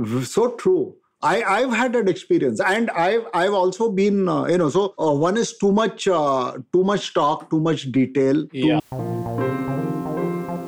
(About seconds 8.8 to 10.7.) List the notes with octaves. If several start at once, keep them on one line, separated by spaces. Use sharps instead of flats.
C3
A#2 F3
A#2
C3 C4 G4 C5
C#3
C#3
D#3 F3
D#3
F3 C4 G4 C5
F3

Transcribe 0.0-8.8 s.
so true I, I've had that experience, and I've I've also been uh, you know so uh, one is too much uh, too much talk, too much detail, too Yeah.